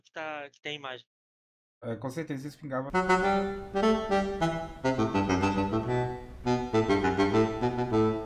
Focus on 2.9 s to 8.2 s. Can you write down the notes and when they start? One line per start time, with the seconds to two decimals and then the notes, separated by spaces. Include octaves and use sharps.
2.94 F#3
3.09 F#3
3.23 G3
3.74 G3
3.82 A3
4.10 G3
4.41 E3
4.84 C3
4.98 A2
5.14 G2
5.29 F#2
5.42 G2
5.57 G2
5.72 A2
5.86 B2
6.45 B2
6.74 A2
6.89 G2
7.03 F#2
7.18 G2
7.33 A2
7.62 B2
7.77 B2
7.91 A2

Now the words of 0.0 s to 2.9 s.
que, tá, que tem a imagem? É, com certeza esse pingava